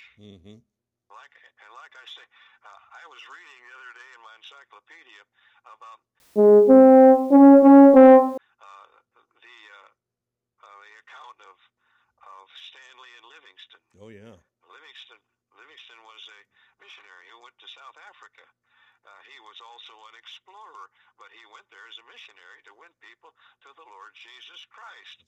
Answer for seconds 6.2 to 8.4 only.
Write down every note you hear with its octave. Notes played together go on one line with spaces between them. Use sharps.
G#3
C4
C#4
C#4
C4